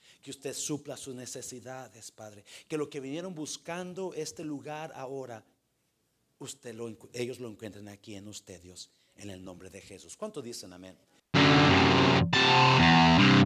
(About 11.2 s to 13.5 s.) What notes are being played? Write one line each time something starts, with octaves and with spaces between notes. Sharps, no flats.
F#2 D3
F#2 C3
C3 A5
E2
G2 C3